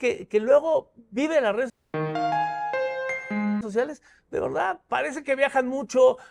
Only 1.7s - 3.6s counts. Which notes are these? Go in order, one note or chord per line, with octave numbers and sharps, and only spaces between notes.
D#3
F5
G#5
C5
C7
G#3